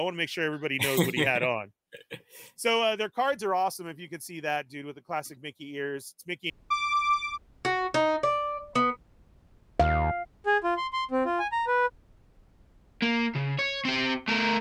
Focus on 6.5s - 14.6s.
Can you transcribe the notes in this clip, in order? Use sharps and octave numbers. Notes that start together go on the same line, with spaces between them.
D6
F#4
D#4
D5
B3
D#2 F5
G#4
F4
C6
C6
C4
F4
G#5
A#5
B4
A#3
C#3
C#5
C4 G4
A3 A#4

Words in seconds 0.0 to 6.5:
I want to make sure everybody knows what he had on. So uh, their cards are awesome. If you can see that, dude, with the classic Mickey ears, it's Mickey